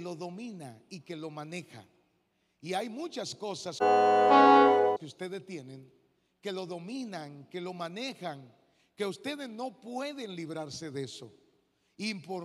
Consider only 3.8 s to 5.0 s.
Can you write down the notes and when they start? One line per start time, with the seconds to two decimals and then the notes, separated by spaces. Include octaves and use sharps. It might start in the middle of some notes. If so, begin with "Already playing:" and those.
Already playing: G#2 G#3 B3
4.30 C#4